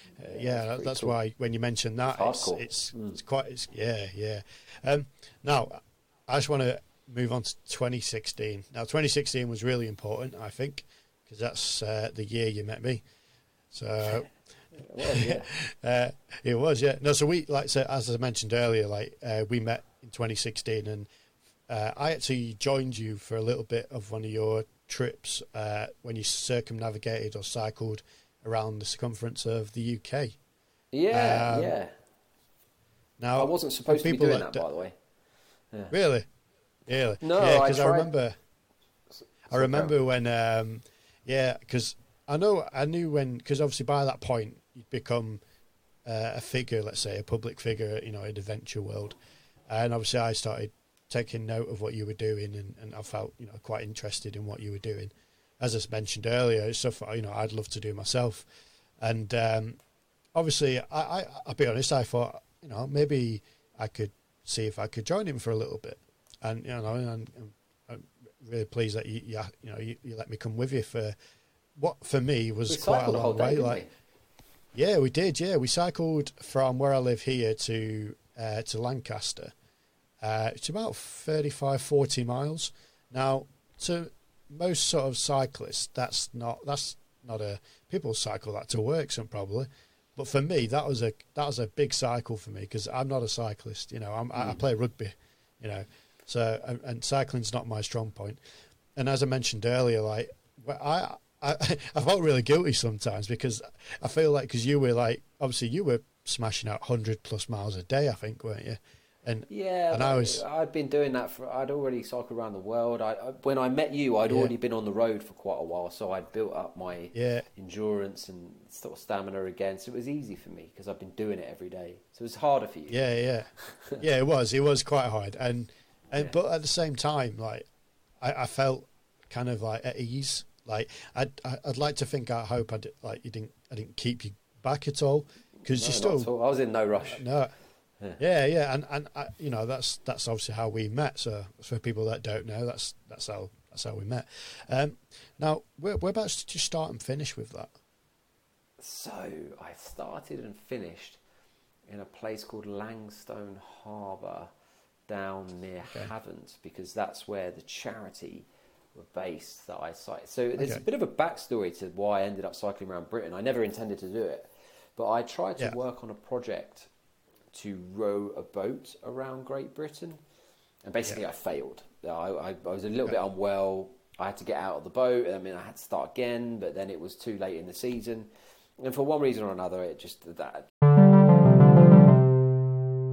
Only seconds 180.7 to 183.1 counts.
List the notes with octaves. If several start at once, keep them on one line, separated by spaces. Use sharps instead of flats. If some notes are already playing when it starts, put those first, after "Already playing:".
D3
G3
G3
F3
C3
D3
F3
G3
C3